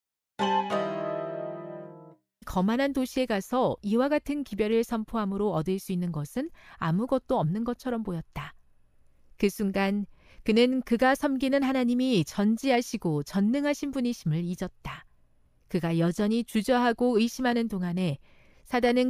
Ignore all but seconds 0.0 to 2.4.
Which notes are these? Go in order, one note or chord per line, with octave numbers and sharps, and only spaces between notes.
G3 C5 G#5 A5 F#7
D#3 F3 G3 E4 D#5